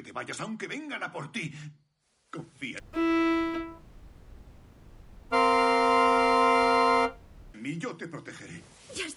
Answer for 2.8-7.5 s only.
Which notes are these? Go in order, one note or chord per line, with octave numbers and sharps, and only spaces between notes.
E4
C4 A#4 F5 C6 D6 F6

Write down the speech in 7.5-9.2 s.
en mí, yo te protegeré. Ya es